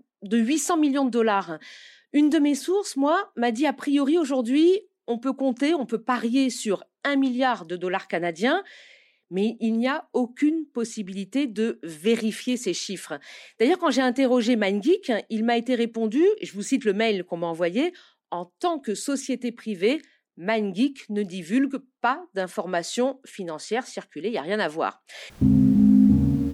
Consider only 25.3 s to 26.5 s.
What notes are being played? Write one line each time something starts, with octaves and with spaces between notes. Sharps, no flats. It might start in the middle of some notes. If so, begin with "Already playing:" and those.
D#2 C#3 G#3 C4
G#3 C4
D#2 C#3 A#3 C#4